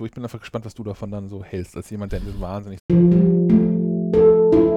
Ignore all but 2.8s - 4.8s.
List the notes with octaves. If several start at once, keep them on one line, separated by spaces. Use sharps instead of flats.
F3
G3
A3
A4
E4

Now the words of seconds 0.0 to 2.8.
Ich bin einfach gespannt, was du davon dann so hältst, als jemand, der diesem wahnsinnig